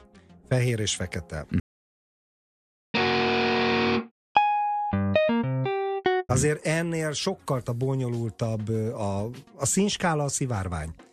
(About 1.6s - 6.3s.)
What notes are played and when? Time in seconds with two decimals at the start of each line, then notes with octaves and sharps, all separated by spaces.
2.95 A#3 F#4
4.37 G#5
4.93 G2
5.16 D#5
5.29 A#3
5.44 C3
5.66 G4
6.06 F#4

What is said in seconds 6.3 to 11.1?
Azért ennél sokkal a bonyolultabb a, a színskála, a szivárvány.